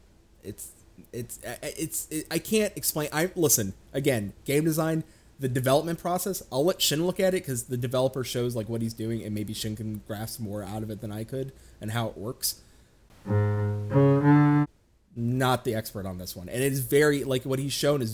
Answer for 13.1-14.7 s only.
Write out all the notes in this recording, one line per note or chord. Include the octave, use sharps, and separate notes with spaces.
G#2
C#3
D3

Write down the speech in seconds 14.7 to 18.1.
not the expert on this one and it is very like what he's shown is